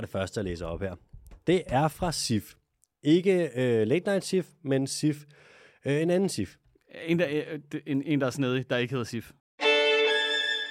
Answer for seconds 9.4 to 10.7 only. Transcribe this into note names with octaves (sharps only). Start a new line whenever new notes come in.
D4 A4
G#6 A6